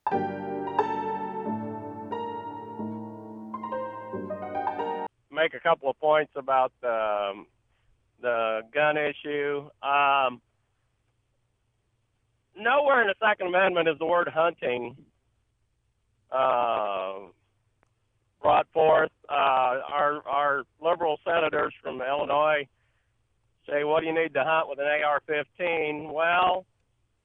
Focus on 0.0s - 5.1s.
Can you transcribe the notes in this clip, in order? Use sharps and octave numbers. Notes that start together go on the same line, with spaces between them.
A5
G1 G2 F#3 A#3 D4 G4 G5
A#5
A4 A5
A2 A3 D4
A#4 A#5
A2 A3 D#4
C6
A#5
C5 C6
G2 F#3 A#3 D4
D#5
F#5
G5
A5
A#4 A#5